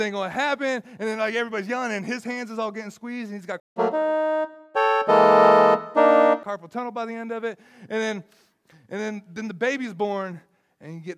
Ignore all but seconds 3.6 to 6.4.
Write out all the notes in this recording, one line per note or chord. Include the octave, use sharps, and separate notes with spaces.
F#3 A3 A#3
D#4
A4 C#5 G5
E3 G#3 A#3 A4 D#5
A#3 D4 D#4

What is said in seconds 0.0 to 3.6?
ain't gonna happen. And then like everybody's yelling, and his hands is all getting squeezed, and he's got